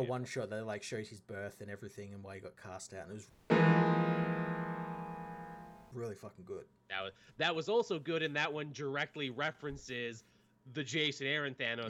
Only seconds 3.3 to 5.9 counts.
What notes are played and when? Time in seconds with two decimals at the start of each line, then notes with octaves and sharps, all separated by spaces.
3.50 E3 F3 G#3 A#3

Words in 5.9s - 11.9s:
really fucking good. That was that was also good, and that one directly references the Jason Aaron Thanos